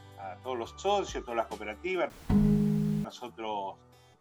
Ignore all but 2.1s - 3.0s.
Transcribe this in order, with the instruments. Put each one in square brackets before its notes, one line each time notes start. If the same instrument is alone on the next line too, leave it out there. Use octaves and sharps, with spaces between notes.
[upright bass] D#3 G#3